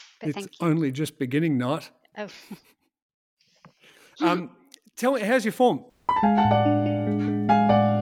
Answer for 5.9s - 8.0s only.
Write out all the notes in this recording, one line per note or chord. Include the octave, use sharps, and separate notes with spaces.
B5
A5
G#3 F5 G#5
F#5 A5
A2
D5 F#5
D4
D4
G#3
G#3
G#3 F5 G#5
A2 D5 F#5